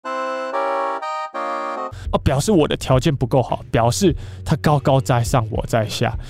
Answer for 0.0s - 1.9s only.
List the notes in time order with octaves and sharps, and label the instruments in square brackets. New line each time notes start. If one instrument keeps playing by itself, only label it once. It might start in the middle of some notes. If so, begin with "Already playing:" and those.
[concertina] C4 E4 C5 A5 F#6
C#4 E4 G4 A#4 C#5 D5
D#5 G5 A#5
A#3 D4 F4 C#5 D#5 G5
A3 C4 F#4 D#5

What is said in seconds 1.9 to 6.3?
啊，表示我的条件不够好，表示他高高在上，我在下。